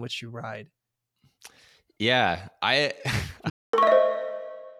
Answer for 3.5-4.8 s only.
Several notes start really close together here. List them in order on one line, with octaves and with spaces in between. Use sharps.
A#4 C#6 E5 D#5 C5